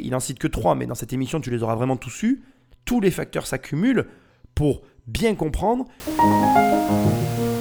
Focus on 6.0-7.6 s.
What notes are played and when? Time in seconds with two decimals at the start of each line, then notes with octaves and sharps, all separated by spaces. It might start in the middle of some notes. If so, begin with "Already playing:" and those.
6.07 D#4
6.19 A#5
6.23 G#2
6.31 A#5
6.39 C4 G#5
6.55 G#3 F5
6.72 D#4
6.88 G#2
7.05 A#2
7.21 A#2
7.37 A#3